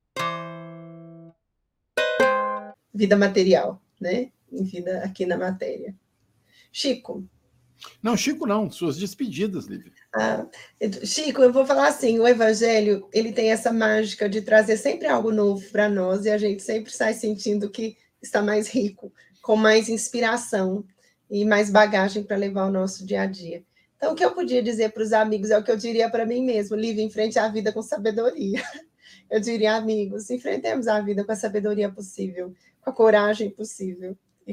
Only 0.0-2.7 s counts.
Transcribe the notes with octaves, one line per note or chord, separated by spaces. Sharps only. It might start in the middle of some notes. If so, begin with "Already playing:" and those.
E3 C5
B4 C5 D#5
G#3 C5 G5